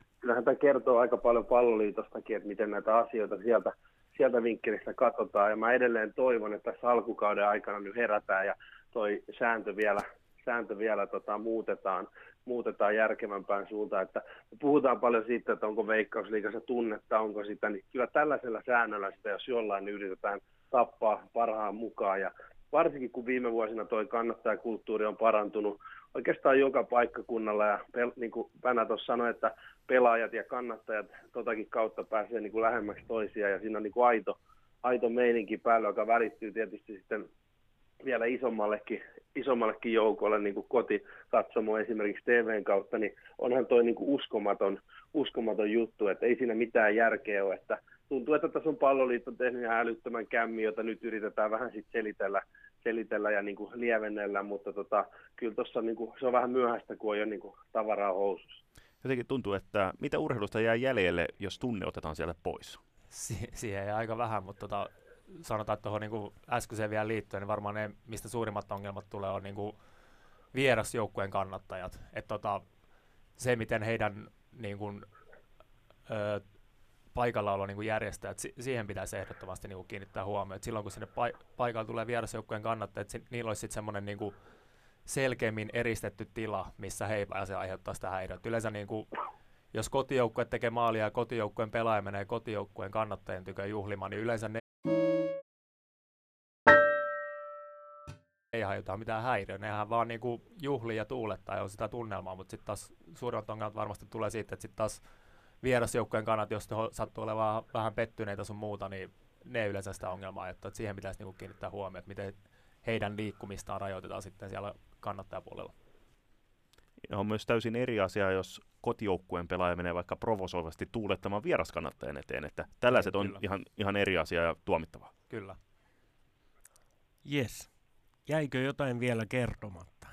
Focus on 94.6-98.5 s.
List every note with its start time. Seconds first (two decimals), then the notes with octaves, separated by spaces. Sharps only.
94.85 E3 D#4 E4 C#5
96.67 D5 E6 G6 A#6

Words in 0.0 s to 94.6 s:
kyllähän tämä kertoo aika paljon palloliitostakin, että miten näitä asioita sieltä, sieltä vinkkelistä katsotaan, ja mä edelleen toivon, että tässä alkukauden aikana nyt herätään, ja toi sääntö vielä, sääntö vielä tota, muutetaan, muutetaan järkevämpään suuntaan. Että me puhutaan paljon siitä, että onko veikkausliikassa tunnetta, onko sitä, niin kyllä tällaisella säännöllä sitä, jos jollain, niin yritetään tappaa parhaan mukaan. Ja varsinkin kun viime vuosina toi kannattajakulttuuri on parantunut oikeastaan joka paikkakunnalla, ja pel, niin kuin Pänä tuossa sanoi, että pelaajat ja kannattajat totakin kautta pääsee niin kuin lähemmäksi toisiaan, ja siinä on niin kuin aito, aito meininki päällä, joka välittyy tietysti sitten vielä isommallekin, isommallekin joukolle niin kuin kotikatsomo esimerkiksi TVn kautta, niin onhan toi niin kuin uskomaton, uskomaton juttu, että ei siinä mitään järkeä ole, että tuntuu, että tässä on palloliitto tehnyt ihan älyttömän kämmi, jota nyt yritetään vähän sitten selitellä, selitellä ja niin kuin lievennellä, mutta tota, kyllä tuossa niin kuin, se on vähän myöhäistä, kun on jo niin kuin tavaraa housussa. Jotenkin tuntuu, että mitä urheilusta jää jäljelle, jos tunne otetaan sieltä pois? Si- siihen ei aika vähän, mutta tota, sanotaan, että tuohon niin äskeiseen vielä liittyen, niin varmaan ne, mistä suurimmat ongelmat tulee, on niin kuin vierasjoukkueen kannattajat. Et tota, se, miten heidän niin kuin, ö, paikallaolo niin kuin järjestää, että siihen pitäisi ehdottomasti niin kuin kiinnittää huomioon. Silloin kun sinne pa- paikalle tulee vierasjoukkueen kannattajat, että niillä olisi sitten semmoinen niin kuin selkeämmin eristetty tila, missä he ei pääse aiheuttaa sitä häiriötä. Yleensä niin kuin jos kotijoukkue tekee maalia ja kotijoukkueen pelaaja menee kotijoukkueen kannattajien tykö juhlimaan, niin yleensä ne